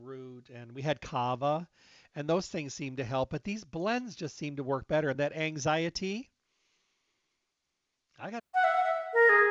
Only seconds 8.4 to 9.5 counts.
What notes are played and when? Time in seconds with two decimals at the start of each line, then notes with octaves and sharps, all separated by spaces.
8.54 F#5
8.64 E5
8.74 F#5
8.84 E5
9.13 A#4
9.29 G#4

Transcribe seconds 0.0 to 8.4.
root, and we had kava, and those things seemed to help. But these blends just seemed to work better. And that anxiety, I got